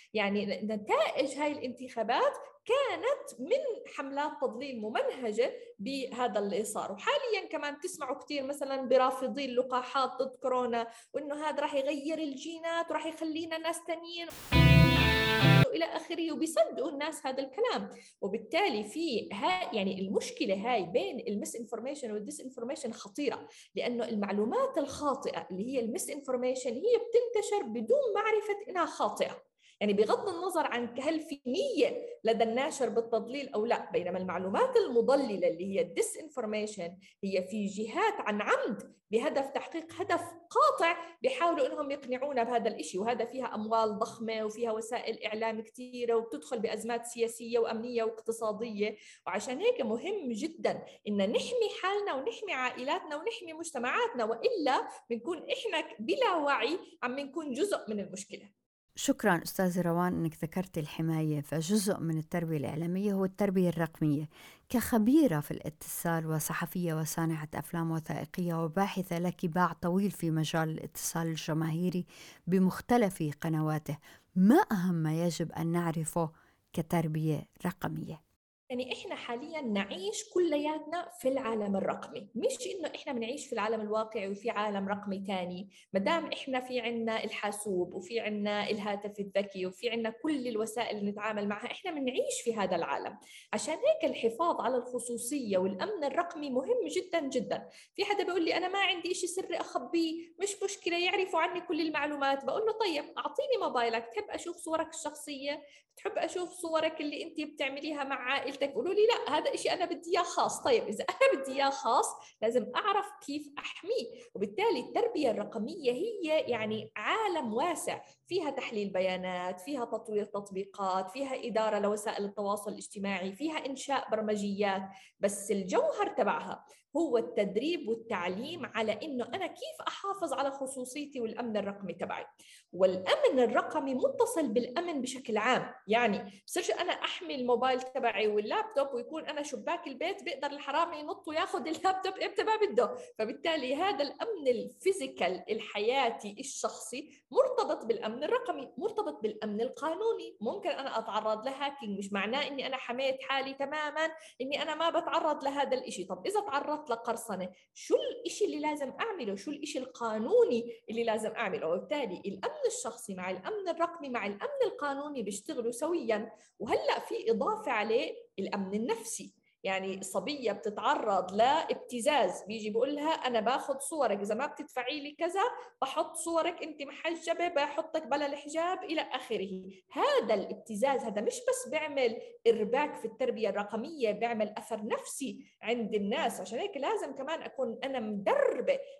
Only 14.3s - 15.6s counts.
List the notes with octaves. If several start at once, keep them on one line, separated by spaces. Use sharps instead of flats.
D2 C3 E3 B3
A3
C3 E3 G3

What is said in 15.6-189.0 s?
وإلى آخره وبيصدقوا الناس هذا الكلام. وبالتالي في هاي يعني المشكلة هاي بين ال misinformation وال disinformation خطيرة لأنه المعلومات الخاطئة اللي هي ال misinformation هي بتنتشر بدون معرفة إنها خاطئة. يعني بغض النظر عن هل في نية لدى الناشر بالتضليل أو لا بينما المعلومات المضللة اللي هي ال disinformation هي في جهات عن عمد بهدف تحقيق هدف قاطع بيحاولوا إنهم يقنعونا بهذا الإشي وهذا فيها أموال ضخمة وفيها وسائل إعلام كثيره وبتدخل بأزمات سياسية وأمنية واقتصادية. وعشان هيك مهم جدا إن نحمي حالنا ونحمي عائلاتنا ونحمي مجتمعاتنا وإلا بنكون إحنا بلا وعي عم نكون جزء من المشكلة. شكرا أستاذ روان أنك ذكرت الحماية فجزء من التربية الإعلامية هو التربية الرقمية. كخبيرة في الاتصال وصحفية وصانعة أفلام وثائقية وباحثة لك باع طويل في مجال الاتصال الجماهيري بمختلف قنواته ما أهم ما يجب أن نعرفه كتربية رقمية؟ يعني إحنا حاليا نعيش كلياتنا في العالم الرقمي. مش إنه إحنا بنعيش في العالم الواقعي وفي عالم رقمي ثاني ما دام إحنا في عنا الحاسوب وفي عنا الهاتف الذكي وفي عنا كل الوسائل اللي نتعامل معها إحنا بنعيش في هذا العالم. عشان هيك الحفاظ على الخصوصية والأمن الرقمي مهم جدا جدا. في حدا بيقول لي أنا ما عندي شيء سري اخبيه مش مشكلة يعرفوا عني كل المعلومات. بقول له طيب أعطيني موبايلك تحب أشوف صورك الشخصية؟ تحب أشوف صورك اللي أنت بتعمليها مع عائلتك؟ عائلتك قولوا لي لا هذا إشي أنا بدي إياه خاص. طيب إذا أنا بدي إياه خاص لازم أعرف كيف أحميه. وبالتالي التربية الرقمية هي يعني عالم واسع. فيها تحليل بيانات فيها تطوير تطبيقات فيها إدارة لوسائل التواصل الاجتماعي فيها إنشاء برمجيات. بس الجوهر تبعها هو التدريب والتعليم على إنه أنا كيف أحافظ على خصوصيتي والأمن الرقمي تبعي. والأمن الرقمي متصل بالأمن بشكل عام. يعني بصيرش أنا أحمي الموبايل تبعي واللابتوب ويكون أنا شباك البيت بيقدر الحرامي ينط وياخذ اللابتوب إمتى ما بده. فبالتالي هذا الأمن ال physical الحياتي الشخصي مرتبط بالأمن الرقمي مرتبط بالأمن القانوني. ممكن أنا أتعرض ل hacking مش معناه إني أنا حميت حالي تماما إني أنا ما بتعرض لهذا الشيء طب إذا تعرضت تعرضت لقرصنه شو الإشي اللي لازم أعمله؟ شو الإشي القانوني اللي لازم أعمله؟ وبالتالي الأمن الشخصي مع الأمن الرقمي مع الأمن القانوني بيشتغلوا سويا. وهلأ في إضافة عليه الأمن النفسي. يعني صبية بتتعرض لابتزاز بيجي بقول لها أنا باخذ صورك إذا ما بتدفعي لي كذا بحط صورك أنت محجبة بحطك بلا الحجاب إلى آخره. هذا الابتزاز هذا مش بس بيعمل إرباك في التربية الرقمية بيعمل أثر نفسي عند الناس. عشان هيك لازم كمان أكون أنا مدربة